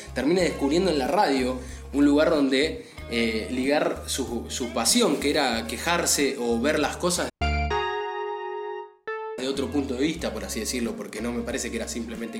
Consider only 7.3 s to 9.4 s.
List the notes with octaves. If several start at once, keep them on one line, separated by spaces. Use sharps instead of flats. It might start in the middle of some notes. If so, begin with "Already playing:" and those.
D2 F5 D7
F#4 G#4 A#5
A4